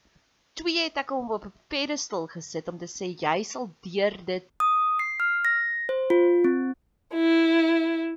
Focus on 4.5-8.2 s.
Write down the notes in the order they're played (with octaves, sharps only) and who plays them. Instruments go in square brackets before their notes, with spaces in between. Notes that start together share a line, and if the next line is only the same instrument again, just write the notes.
[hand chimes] D#6
C7
F6
A#6
C5
F4
C4
[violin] E4